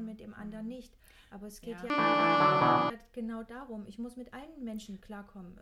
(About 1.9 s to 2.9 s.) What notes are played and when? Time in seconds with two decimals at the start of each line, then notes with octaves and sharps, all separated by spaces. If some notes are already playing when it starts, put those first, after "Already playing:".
Already playing: D4
1.98 E3 A3
2.19 E3 A3
2.40 D3 F#3
2.61 B2 E3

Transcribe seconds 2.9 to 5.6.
ja, genau darum, ich muss mit allen Menschen klarkommen.